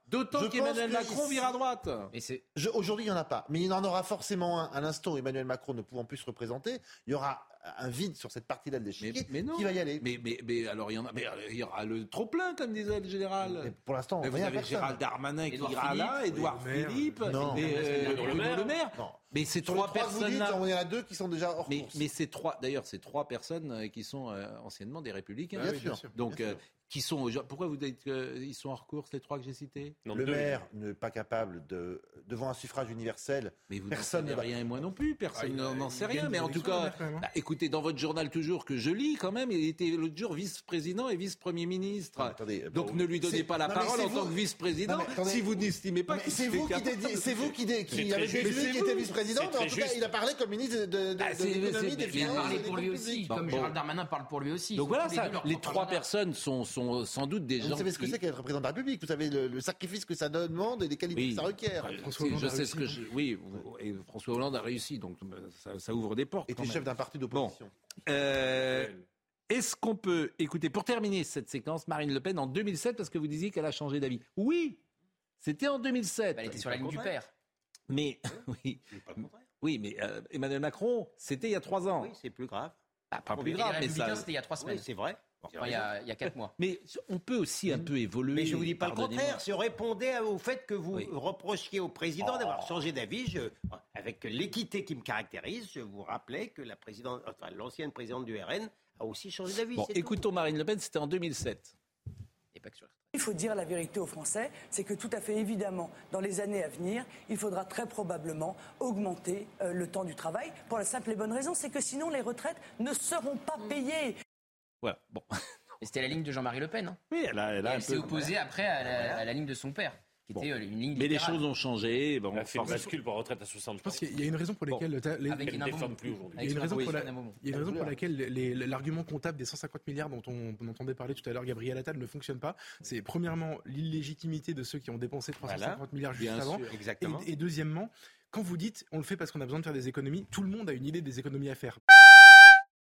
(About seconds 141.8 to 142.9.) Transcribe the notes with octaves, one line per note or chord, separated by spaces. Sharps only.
G5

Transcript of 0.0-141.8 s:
D'autant qu'Emmanuel Emmanuel Macron vire à droite. Aujourd'hui, il n'y en a pas. Mais il en aura forcément un. À l'instant où Emmanuel Macron ne pouvant plus se représenter, il y aura un vide sur cette partie-là de l'échiquier qui va y aller. Mais, mais, mais alors, il y, en a, mais euh, il y aura le trop-plein, comme disait le général. Mais pour l'instant, vous rien, avez personne. Gérald Darmanin qui ira là, Philippe, Édouard oui, le maire. Philippe, Non. et euh, Bruno Le Maire. Non. Mais ces Sur trois dites, personnes-là. il y en a deux qui sont déjà hors Mais, course. mais ces trois, d'ailleurs, ces trois personnes euh, qui sont euh, anciennement des républicains. Bien sûr, bien Donc, sûr. Qui sont. Pourquoi vous dites qu'ils sont hors course, les trois que j'ai cités? Non, le deux. maire n'est pas capable de devant un suffrage universel. Mais vous Personne ne rien et moi non plus, personne Ah, n'en sait rien. Mais en tout cas, même, hein. bah, écoutez, dans votre journal toujours que je lis quand même, il était l'autre jour vice-président et vice-premier ministre. Non, mais attendez, Donc bon, ne lui donnez pas la non, parole en tant que vice-président si vous n'estimez pas qu'il C'est vous qui, c'est vous qui, dé- qui avez déduit juste. qui était vice-président, mais en tout cas, il a parlé comme ministre de, Ah, c'est- l'économie, des mais il a finances, parlé pour lui aussi, comme. Gérald Darmanin parle pour lui aussi. Donc voilà, les trois personnes sont, sont sans doute des Vous gens. savez ce que qui- c'est qu'être président de la République Vous savez le, le sacrifice que ça demande et les qualités Oui. que ça requiert. Euh, François Hollande je a sais ce que je. Oui, et François Hollande a réussi, donc euh, ça, ça ouvre des portes. Et même. chef d'un parti d'opposition. Euh, Est-ce qu'on peut écouter, pour terminer cette séquence, Marine Le Pen en 2007, parce que vous disiez qu'elle a changé d'avis Oui, c'était en 2007. Bah, Elle était sur la ligne du père. Mais, oui, oui mais euh, Emmanuel Macron, c'était il y a trois ans. Oui, c'est plus grave. Ah, pas plus grave, mais ça. c'était il y a trois semaines. Oui, c'est vrai. Enfin, il y a il y a quatre mois. Mais on peut aussi un peu évoluer. Mais je ne vous dis pas le contraire. Si on répondait au fait que vous Oui. reprochiez au président Oh. d'avoir changé d'avis, je- avec l'équité qui me caractérise, je vous rappelais que la présidente, enfin, l'ancienne présidente du RN a aussi changé d'avis. Bon, c'est tout. écoutons Marine Le Pen, c'était en 2007. Et pas que sur Il faut dire la vérité aux Français, c'est que tout à fait évidemment, dans les années à venir, il faudra très probablement augmenter euh, le temps du travail pour la simple et bonne raison, c'est que sinon les retraites ne seront pas payées. Voilà, bon. C'était la ligne de Jean-Marie Le Pen. hein. Oui, elle a, elle a elle s'est peu- opposée après à la, à la ligne de son père, qui Bon. était euh, une ligne Mais les choses ont changé. Bon, On a fait une bascule pour la retraite à 60 Je pense qu'il y a une raison pour laquelle t'as- les- Avec plus aujourd'hui. Il y a une raison pour, la- moment. il y a une raison pour laquelle l'argument comptable des 150 milliards dont on, on entendait parler tout à l'heure, Gabriel Attal, ne fonctionne pas. C'est premièrement l'illégitimité de ceux qui ont dépensé 350 Voilà. milliards juste Bien avant. sûr. Exactement. Et, et deuxièmement, quand vous dites on le fait parce qu'on a besoin de faire des économies, tout le monde a une idée des économies à faire.